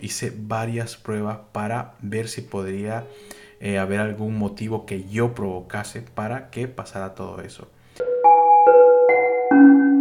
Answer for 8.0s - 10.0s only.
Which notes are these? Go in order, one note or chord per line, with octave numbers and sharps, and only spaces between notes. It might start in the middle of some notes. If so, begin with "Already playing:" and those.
Already playing: B4
G#5
B4
F#5
C#4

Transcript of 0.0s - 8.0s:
Hice varias pruebas para ver si podría eh, haber algún motivo que yo provocase para que pasara todo eso.